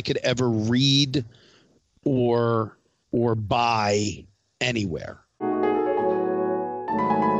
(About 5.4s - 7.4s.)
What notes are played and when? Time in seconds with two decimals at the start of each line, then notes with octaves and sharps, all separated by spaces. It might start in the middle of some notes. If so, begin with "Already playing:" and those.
Already playing: B2 A3 D#4 F#4 G#4
5.52 F#4
5.63 G#4
5.74 A4
5.86 C#5
5.96 A2 F#3 B3 F#4 G#5
6.88 G#2 D#3 F#3 A3 A5
6.99 B5
7.10 G#5
7.22 B5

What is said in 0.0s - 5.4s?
could ever read or or buy anywhere.